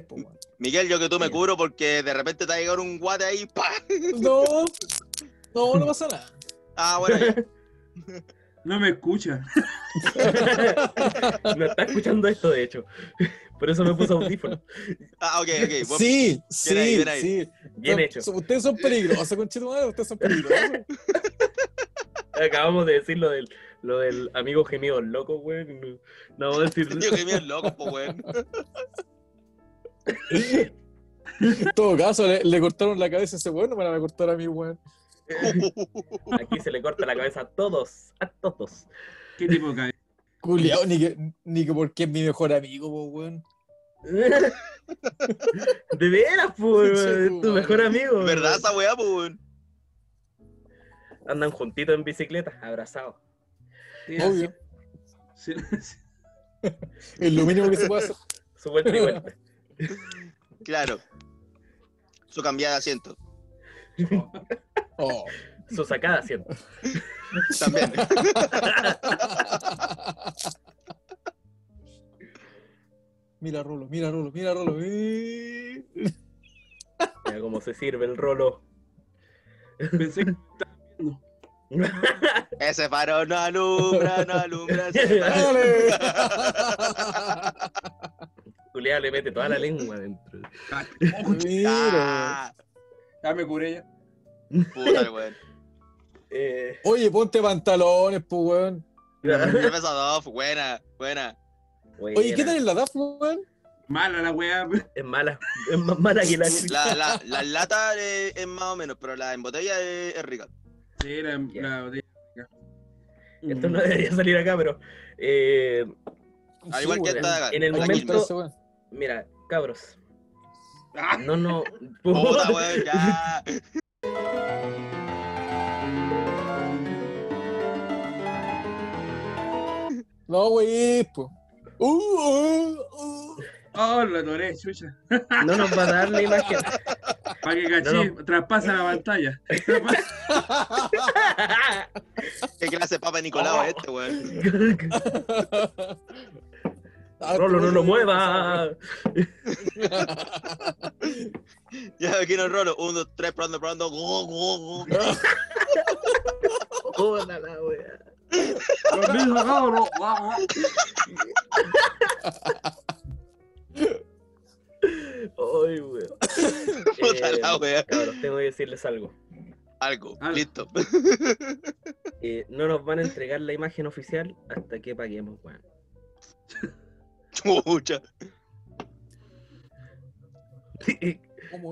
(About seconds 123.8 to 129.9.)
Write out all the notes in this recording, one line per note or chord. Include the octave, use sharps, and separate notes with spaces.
G#3 B4
E5
G#3
E5
B3 F5
B2 F#5
B2
B3
F3
F2
F2
F2 G5
F2 F#5
G5
F2
C#3
F3
A#3
F3 C5
F3 C#5
F5
C#3 F#5
D3
F#3
B3
A3
G2
A3
G3 F5
D4 F5
D4 E5
D3 E5
G3
G#5
F2
A5
G#2 G#5
G#3
G#3
E2
B2
G#3
E4 A5
B3 A#5
E4 B5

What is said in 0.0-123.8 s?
po, weón? Miguel, yo que tú me cubro porque de repente te va a llegar un guate ahí. ¡pa! No. No, no pasa nada. Ah, bueno, ya. No me escucha. no está escuchando esto, de hecho. Por eso me puse audífono. Ah, ok, ok. Sí, sí, Bien ahí, bien ahí. sí. Bien No, hecho. Ustedes son peligrosos, conchito madre, ustedes son peligrosos. Acabamos de decir lo del, lo del amigo gemido loco, weón. No, no vamos a decir. Que mío, loco, pues, weón. En todo caso, le, le cortaron la cabeza a ese weón, no me la va a cortar a mí, weón. Aquí se le corta la cabeza a todos. A todos. ¿Qué tipo de cabeza? Culiao, ni que, ni que porque es mi mejor amigo, po, weón. De veras, pues, Sí, tu mejor amigo. ¿Verdad esa weá, pues, weón? Andan juntitos en bicicleta, abrazados. Sí, Obvio. así. Sí, Es lo mínimo que se puede hacer. Su vuelta y vuelta. Claro. Su cambiada de asiento. Oh. Su sacada siento. También. Mira Rolo, mira Rolo, mira Rolo. Mira cómo se sirve el rolo. Pensé que. Ese faro no alumbra, no alumbra. ese faro. ¡Dale! Julián le mete toda la lengua dentro. Mira. Ah, Ya me curé ya. puta, weón. Eh, Oye, ponte pantalones, pues, weón. Cerveza dos, buena, buena. Oye, ¿qué tal en la DAF, weón? Mala la weá. Es mala. Es más mala que la La, la, la lata es más o menos, pero la en botella es, es rica. Sí, la, Ya. la botella. Esto no debería salir acá, pero. eh, Al igual que esta en el momento- weón. mira, cabros. Ah, No, no. Puta, weón, ya.